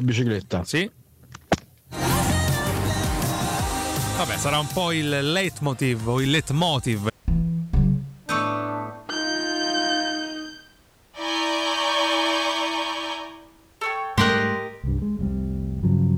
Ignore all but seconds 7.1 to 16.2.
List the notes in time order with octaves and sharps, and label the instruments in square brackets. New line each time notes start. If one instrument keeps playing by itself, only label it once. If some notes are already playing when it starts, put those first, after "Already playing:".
[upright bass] E3
C#3 F#3
[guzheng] A2 A3 B3 [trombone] D4 [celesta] C#6 E6 G6
[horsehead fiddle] D#4 [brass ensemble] F4 [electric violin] G6
[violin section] E4 D5 G#5 A#5 C#6 G6
[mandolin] A4 C#5 G5
[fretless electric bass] G#2 G3 A3 [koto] G4 A#4 D#5 [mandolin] C6 F#6
[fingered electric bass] C2 G2
G#3
F1 C2 C3 G3
G2 C#3 F3 F#3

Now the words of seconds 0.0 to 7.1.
bicicletta. Sì. Vabbè, sarà un po' il leitmotiv o il leitmotiv